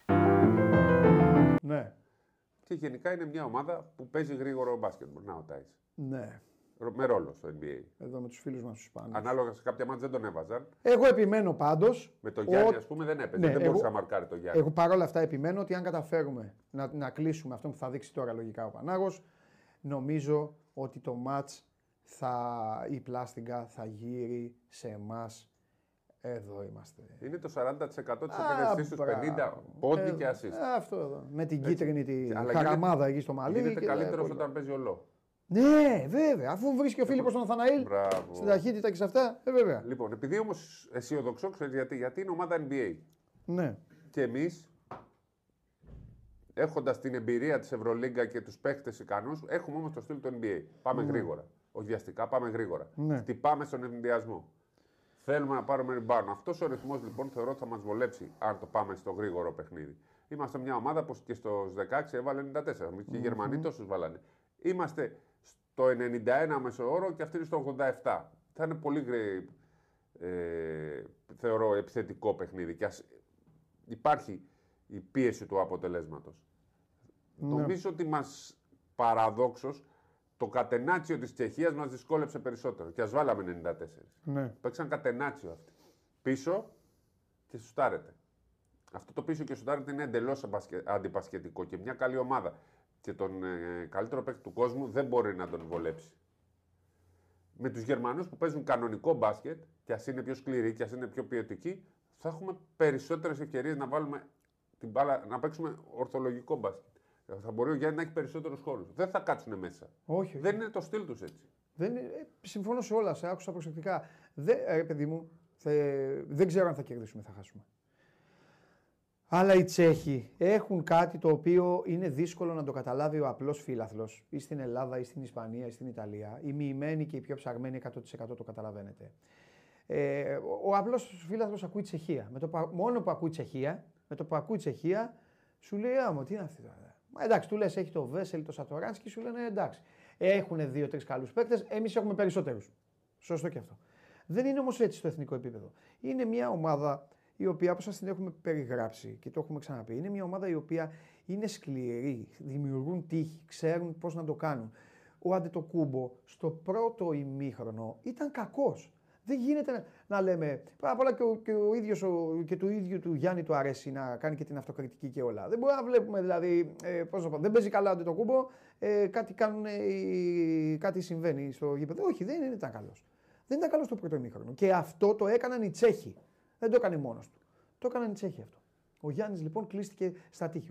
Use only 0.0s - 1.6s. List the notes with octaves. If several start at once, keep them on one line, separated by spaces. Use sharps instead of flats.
G2 E3 F4
G4
A2 F3
C5
F2 C3 E3 C5
B4
E2 D3 F3 A4
F4
C3 E3 D4